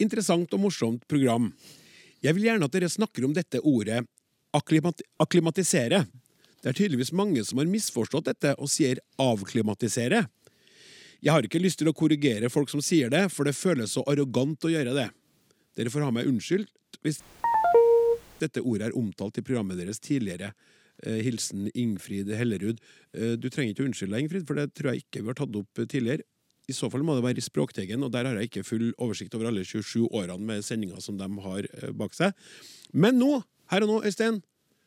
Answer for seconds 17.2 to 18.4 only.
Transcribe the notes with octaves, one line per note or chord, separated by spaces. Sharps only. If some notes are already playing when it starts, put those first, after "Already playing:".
A#5
A5
F5
A#4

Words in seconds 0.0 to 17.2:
interessant og morsomt program. Jeg vil gjerne at dere snakker om dette ordet akklimat akklimatisere. Det er tydeligvis mange som har misforstått dette og sier avklimatisere. Jeg har ikke lyst til å korrigere folk som sier det, for det føles så arrogant å gjøre det. Dere får ha meg unnskyldt hvis